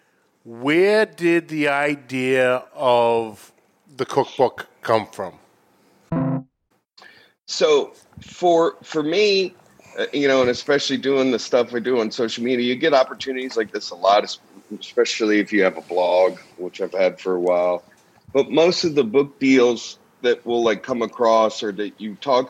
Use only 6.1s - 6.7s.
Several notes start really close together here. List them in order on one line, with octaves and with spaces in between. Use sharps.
E3 C4 C#3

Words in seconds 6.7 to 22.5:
So for for me, Uh, you know, and especially doing the stuff I do on social media, you get opportunities like this a lot, especially if you have a blog, which I've had for a while. But most of the book deals that will like come across or that you talk